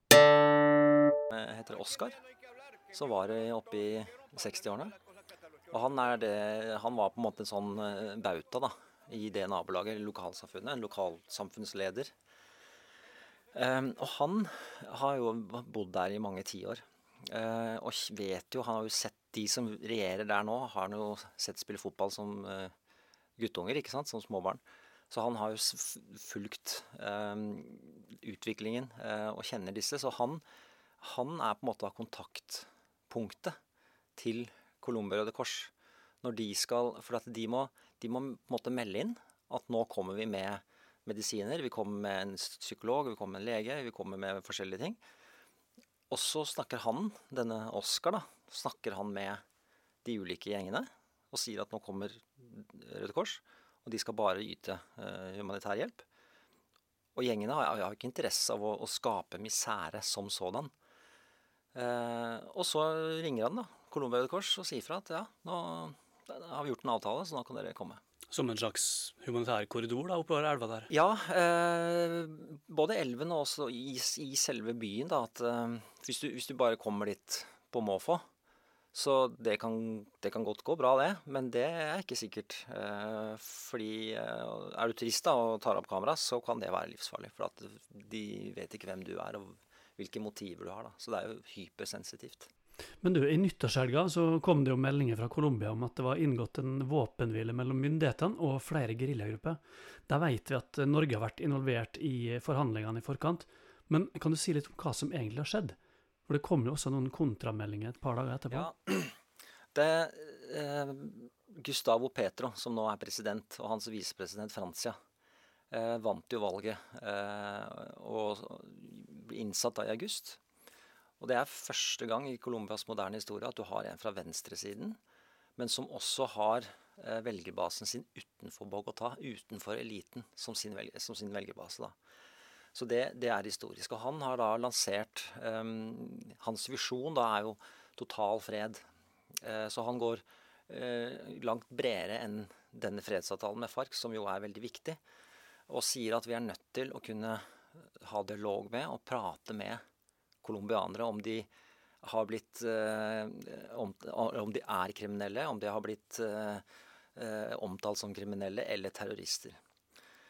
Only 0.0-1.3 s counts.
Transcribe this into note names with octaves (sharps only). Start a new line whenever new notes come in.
D3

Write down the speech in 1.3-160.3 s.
heter Oscar. Som var oppe i 60-årene. Og han, det, han, var på en måte en sånn bauta da, i det nabolaget, lokalsamfunnet. En lokalsamfunnsleder. og han har jo bodd der i mange tiår. Uh, og vet jo, han har jo sett de som regjerer der nå, har han jo sett spille fotball som uh, guttunger, ikke sant, som småbarn. Så han har jo fulgt uh, utviklingen og kjenner disse. Så han, han er på en måte av kontaktpunktet til Colombia Røde Kors. Når de skal For at de må, de må på en måte melde inn at nå kommer vi med medisiner. Vi kommer med en psykolog, vi kommer med en lege, vi kommer med forskjellige ting. Og så snakker han, denne Oscar, da, snakker han med de ulike gjengene og sier at nå kommer Røde Kors, og de skal bare yte uh, humanitær hjelp. Og gjengene har, har ikke interesse av å, å skape misere som sådan. Uh, og så ringer han da, Colombia Røde Kors og sier fra at ja, nå har vi gjort en avtale, så nå kan dere komme. Som en slags humanitær korridor da, oppover elva der? Ja, eh, både elven og også i, i selve byen. da, at eh, hvis, du, hvis, du, bare kommer dit på måfå, så det kan, det kan, godt gå bra, det. Men det er ikke sikkert. Eh, fordi eh, er du turist da, og tar opp kamera, så kan det være livsfarlig. For de vet ikke hvem du er og hvilke motiver du har. da, Så det er jo hypersensitivt. Men du, i nyttårshelga så kom det jo meldinger fra Colombia om at det var inngått en våpenhvile mellom myndighetene og flere geriljagrupper. Der vet vi at Norge har vært involvert i forhandlingene i forkant. Men kan du si litt om hva som egentlig har skjedd? For det kom jo også noen kontrameldinger et par dager etterpå. Ja, det eh, Gustavo Petro, som nå er president, og hans visepresident Francia, eh, vant jo valget eh, og ble innsatt da i august. Og det er første gang i Colombias moderne historie at du har en fra venstresiden, men som også har eh, velgerbasen sin utenfor Bogotá, utenfor eliten, som sin, velger, som sin velgerbase. da. Så det, det, er historisk. Og han har da lansert um, Hans visjon da er jo total fred. Uh, så han går uh, langt bredere enn denne fredsavtalen med FARC, som jo er veldig viktig, og sier at vi er nødt til å kunne ha dialog med og prate med colombianere om de har blitt om, om, de er kriminelle, om de har blitt omtalt som kriminelle eller terrorister.